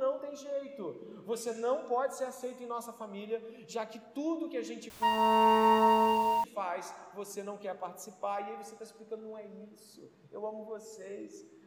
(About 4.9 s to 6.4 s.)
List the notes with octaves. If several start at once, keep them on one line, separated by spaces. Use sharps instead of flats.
A3 A#5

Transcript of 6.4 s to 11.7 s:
faz você não quer participar. E aí você está explicando: não é isso, eu amo vocês.